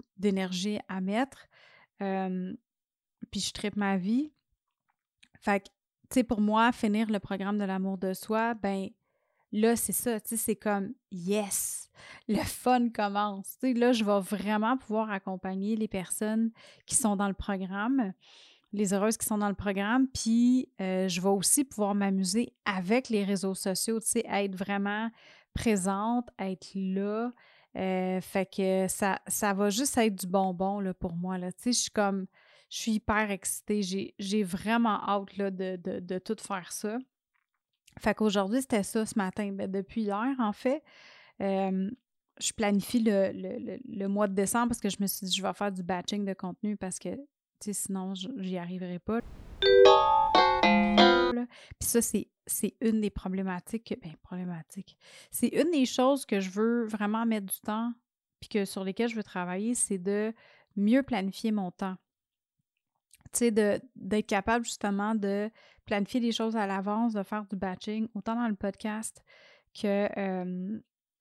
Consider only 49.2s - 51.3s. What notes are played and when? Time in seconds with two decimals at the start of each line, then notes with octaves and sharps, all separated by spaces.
49.62 G4 B4
49.85 C#5 D#5 G#5 A5
50.35 F#4 C5
50.63 F3 G#3
50.98 B3 C4 F4 F5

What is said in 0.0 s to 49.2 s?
d'énergie à mettre. Euh, puis je tripe ma vie. Fait que, tu sais, pour moi, finir le programme de l'amour de soi, ben là, c'est ça, tu sais, c'est comme yes, le fun commence. Tu sais, là, je vais vraiment pouvoir accompagner les personnes qui sont dans le programme les heureuses qui sont dans le programme. Puis, euh, je vais aussi pouvoir m'amuser avec les réseaux sociaux, tu sais, être vraiment présente, être là. Euh, fait que ça, ça va juste être du bonbon là, pour moi. Là. Je suis comme, je suis hyper excitée. J'ai vraiment hâte là, de, de, de, tout faire ça. Fait qu'aujourd'hui, c'était ça ce matin. Ben, depuis hier, en fait, euh, je planifie le, le, le, mois de décembre parce que je me suis dit, je vais faire du batching de contenu parce que sinon, j'y arriverai pas.